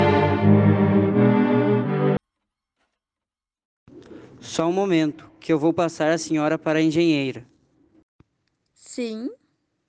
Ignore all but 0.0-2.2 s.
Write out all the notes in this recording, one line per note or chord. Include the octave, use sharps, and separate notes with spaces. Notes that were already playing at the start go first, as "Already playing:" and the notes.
Already playing: G2 D3 G#3 D4 F4
G#2 D#3 G3
B2 G#3 D4
D3 G3 B3